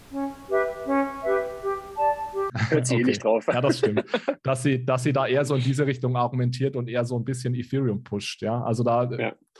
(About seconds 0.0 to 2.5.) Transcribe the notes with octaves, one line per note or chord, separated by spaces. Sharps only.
C#4
G4 B4 E5
C#4
G4 B4 E5
G4
D5 A5
G4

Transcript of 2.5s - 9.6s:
Hört sie okay. eh nicht drauf. Ja, das stimmt. dass, sie, dass sie da eher so in diese Richtung argumentiert und eher so ein bisschen Ethereum pusht. Ja, also da ja.